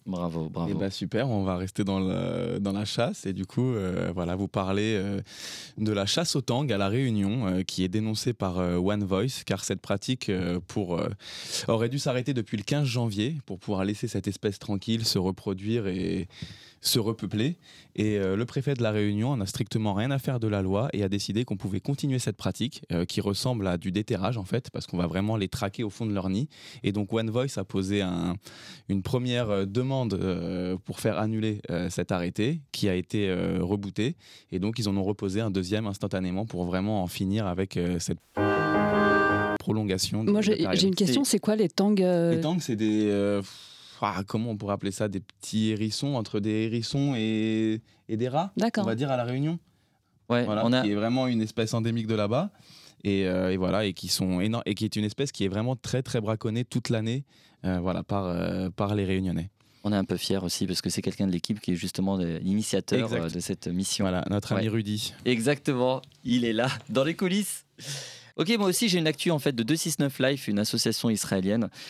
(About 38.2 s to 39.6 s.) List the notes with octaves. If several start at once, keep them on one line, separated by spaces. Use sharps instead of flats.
G#2 G4
D#3
G#3
G#3 G4
D#4
G#2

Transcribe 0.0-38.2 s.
Bravo, bravo. Eh ben, super, on va rester dans, dans la chasse et du coup, euh, voilà, vous parlez euh, de la chasse au tang à La Réunion qui est dénoncée par One Voice car cette pratique pour, aurait dû s'arrêter depuis le 15 janvier pour pouvoir laisser cette espèce tranquille se reproduire et se repeupler. Et euh, le préfet de la Réunion n'a strictement rien à faire de la loi et a décidé qu'on pouvait continuer cette pratique euh, qui ressemble à du déterrage en fait, parce qu'on va vraiment les traquer au fond de leur nid. Et donc One Voice a posé un, une première euh, demande pour faire annuler cet arrêté qui a été rebooté. Et donc ils en ont reposé un deuxième instantanément pour vraiment en finir avec cette